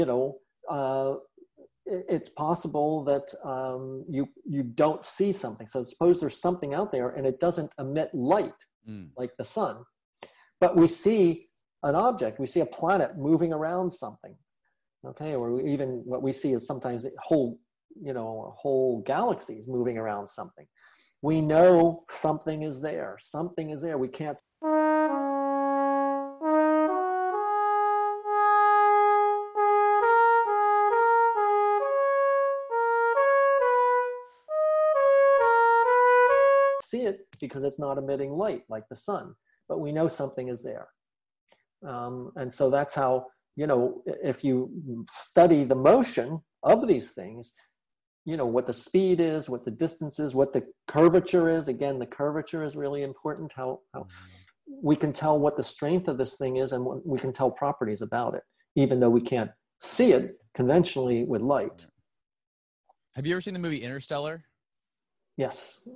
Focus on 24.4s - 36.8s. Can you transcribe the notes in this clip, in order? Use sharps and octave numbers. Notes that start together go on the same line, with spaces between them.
D#4
C#4
D#4
F#4
G#4
G#4
G#4
A#4
G#4
A#4
G#4
C#5
A#4
C#5
B4
D#5
C#5
A#4
B4
C#5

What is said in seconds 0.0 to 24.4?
know uh, it's possible that um, you you don't see something so suppose there's something out there and it doesn't emit light Mm. like the sun. But we see an object we see a planet moving around something okay? Or even what we see is sometimes whole you know whole galaxies moving around something. We know something is there. Something is there. We can't